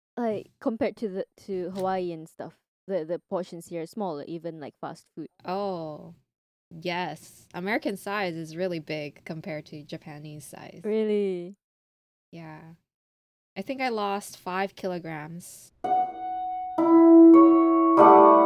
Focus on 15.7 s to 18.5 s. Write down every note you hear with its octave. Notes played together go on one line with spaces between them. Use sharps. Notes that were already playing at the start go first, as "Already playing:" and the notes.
F#5
E4
C#5
G3 A3 F#5